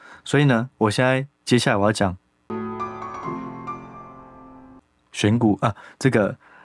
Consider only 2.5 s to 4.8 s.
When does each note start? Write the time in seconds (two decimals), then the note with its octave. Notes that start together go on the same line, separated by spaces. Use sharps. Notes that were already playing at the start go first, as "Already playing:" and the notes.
Already playing: A2 F#3 A3 D#6
2.80 D6
3.02 C#6
3.14 C#6
3.23 C3 F3 A3 C6
3.67 D6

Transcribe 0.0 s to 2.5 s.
所以呢，我现在接下来我要讲